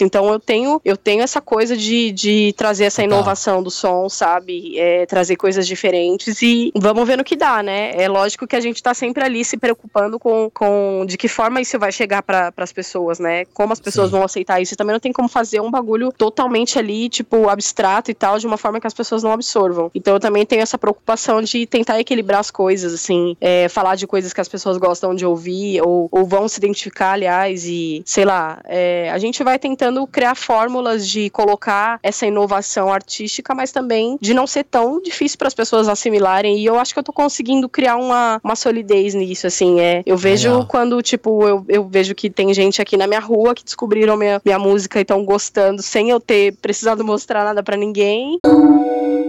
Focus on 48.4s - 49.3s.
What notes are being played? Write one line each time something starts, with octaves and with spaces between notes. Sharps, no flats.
D4 D#4 B4 F#5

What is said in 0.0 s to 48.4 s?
Então eu tenho, eu tenho essa coisa de, de trazer essa inovação do som, sabe? É, trazer coisas diferentes e vamos ver no que dá, né? É lógico que a gente tá sempre ali se preocupando com, com de que forma isso vai chegar para as pessoas, né? Como as pessoas Sim. vão aceitar isso. E também não tem como fazer um bagulho totalmente ali, tipo, abstrato e tal, de uma forma que as pessoas não absorvam. Então eu também tenho essa preocupação de tentar equilibrar as coisas, assim, é, falar de coisas que as pessoas gostam de ouvir ou, ou vão se identificar, aliás, e sei lá, é, a gente vai tentando criar fórmulas de colocar essa inovação artística, mas também de não ser tão difícil para as pessoas assimilarem. E eu acho que eu tô conseguindo criar uma, uma solidez nisso, assim. É, eu vejo Legal. quando, tipo, eu, eu vejo que tem gente aqui na minha rua que descobriram minha, minha música e estão gostando sem eu ter precisado mostrar nada para ninguém.